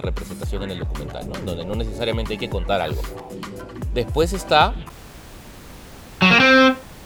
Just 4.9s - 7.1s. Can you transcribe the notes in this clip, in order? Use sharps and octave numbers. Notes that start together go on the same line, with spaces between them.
F#3
A#3
C4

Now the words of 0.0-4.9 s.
representación en el documental, ¿no? donde no necesariamente hay que contar algo. Después está